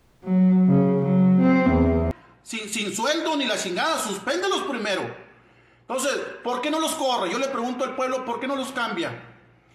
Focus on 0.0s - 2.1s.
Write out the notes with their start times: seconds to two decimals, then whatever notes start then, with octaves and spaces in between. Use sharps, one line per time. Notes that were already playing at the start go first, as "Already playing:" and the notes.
0.24 F#3
0.68 C#3
1.00 F#3
1.41 C4
1.70 E2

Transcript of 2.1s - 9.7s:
sin, sin sueldo ni la chingada, suspéndelos primero. Entonces, ¿por qué no los corre? Yo le pregunto al pueblo, ¿por qué no los cambia?